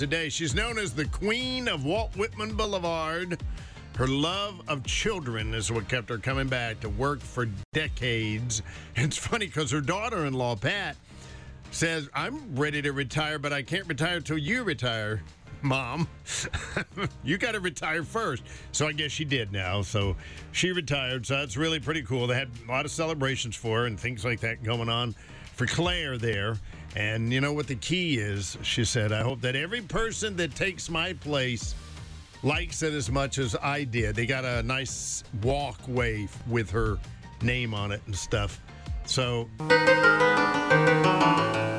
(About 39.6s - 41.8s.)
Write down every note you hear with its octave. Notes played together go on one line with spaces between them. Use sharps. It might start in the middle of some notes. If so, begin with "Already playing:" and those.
Already playing: D#3
D#4 B4
D#4 C5
G#3 A#4
B3 B4
D4
D4
D#3 C5
D#3 B4
F#3 F#4
E3 D4
A2
A2